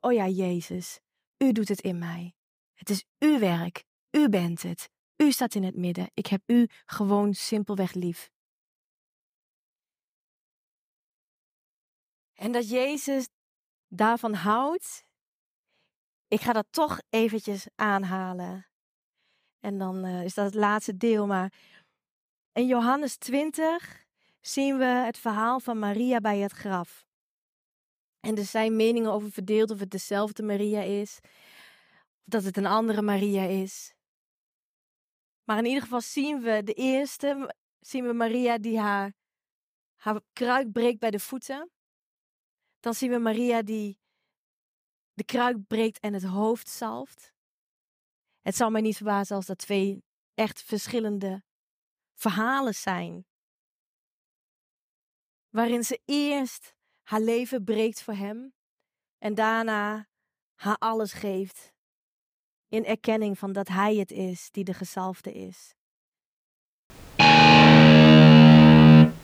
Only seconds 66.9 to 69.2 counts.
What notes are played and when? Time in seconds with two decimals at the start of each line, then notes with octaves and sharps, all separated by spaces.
67.20 D#2 G#5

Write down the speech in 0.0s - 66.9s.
Oh ja, Jezus, U doet het in mij. Het is Uw werk. U bent het. U staat in het midden. Ik heb U gewoon simpelweg lief. En dat Jezus daarvan houdt. Ik ga dat toch eventjes aanhalen. En dan uh, is dat het laatste deel. Maar in Johannes 20 zien we het verhaal van Maria bij het graf. En er zijn meningen over verdeeld of het dezelfde Maria is. Of dat het een andere Maria is. Maar in ieder geval zien we de eerste, zien we Maria die haar, haar kruik breekt bij de voeten dan zien we Maria die de kruik breekt en het hoofd zalft. Het zal mij niet verbazen als dat twee echt verschillende verhalen zijn. Waarin ze eerst haar leven breekt voor hem en daarna haar alles geeft. In erkenning van dat hij het is die de gezalfde is.